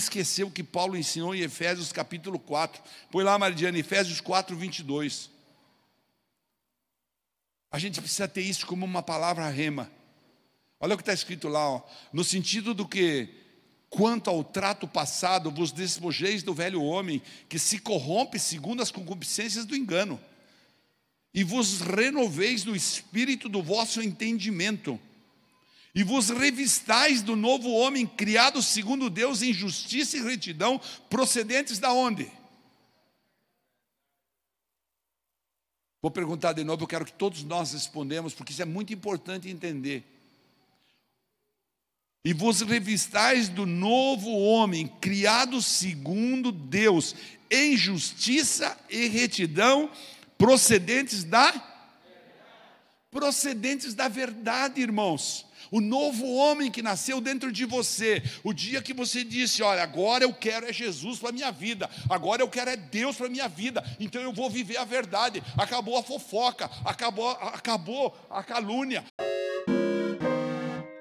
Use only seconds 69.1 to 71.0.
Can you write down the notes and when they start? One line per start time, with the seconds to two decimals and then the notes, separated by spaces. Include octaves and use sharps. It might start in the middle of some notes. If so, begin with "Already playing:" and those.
69.19 F#4 G#4 C#5 E5
69.67 F3 G#3 C#4 E4 A#4
70.20 D#3 F3 B3 D#4 C5